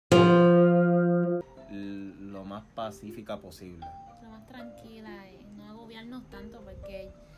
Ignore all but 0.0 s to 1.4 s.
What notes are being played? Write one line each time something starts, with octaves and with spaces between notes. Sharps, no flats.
F3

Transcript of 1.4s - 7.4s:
lo más pacífica posible. Lo más tranquila y no agobiarnos tanto porque